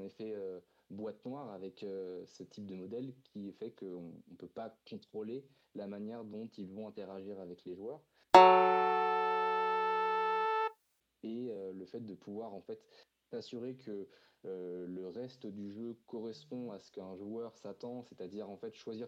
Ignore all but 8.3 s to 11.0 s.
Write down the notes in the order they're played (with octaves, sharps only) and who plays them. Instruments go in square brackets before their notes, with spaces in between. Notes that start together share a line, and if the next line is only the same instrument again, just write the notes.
[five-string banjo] F#3 [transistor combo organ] A4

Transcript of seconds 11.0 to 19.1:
et euh, le fait de pouvoir en fait s'assurer que euh, le reste du jeu correspond à ce qu'un joueur s'attend, c'est-à-dire en fait choisir